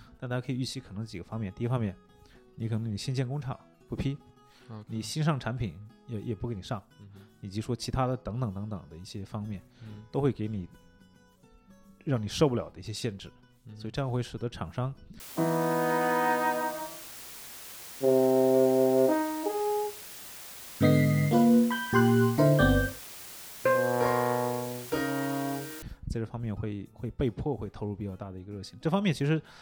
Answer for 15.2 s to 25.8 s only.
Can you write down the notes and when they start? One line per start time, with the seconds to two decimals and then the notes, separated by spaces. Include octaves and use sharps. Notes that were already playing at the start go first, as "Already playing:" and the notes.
15.38 E3 B3 D#4
18.03 C3
19.08 D#4
19.46 G#4
20.81 G#2 D3 B3 D#5 B6 C7
21.31 A#3 F4 B4
21.71 B5 G6
21.92 A#2 G4 C6 F#6
22.38 D3 D#4 E4 A#4 C5
22.59 G1 B3 C4 D5 G6
23.66 B2 C5
24.01 A#4 C#5 C6
24.92 C#3 D#4 A#4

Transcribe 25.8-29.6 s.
在这方面会会被迫会投入比较大的一个热情。这方面其实，